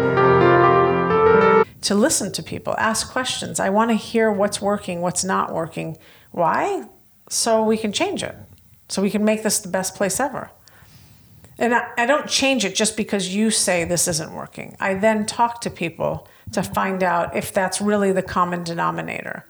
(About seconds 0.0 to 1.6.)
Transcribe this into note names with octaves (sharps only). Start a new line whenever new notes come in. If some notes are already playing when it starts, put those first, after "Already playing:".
Already playing: F2 C3 G3 A#4
F2 G4
F2 F4
F2 G4
F2
F2 A4
A#4
G3
A4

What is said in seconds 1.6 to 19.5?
to listen to people, ask questions. I want to hear what's working, what's not working. Why? So we can change it. So we can make this the best place ever. And I, I, don't change it just because you say this isn't working. I then talk to people to find out if that's really the common denominator.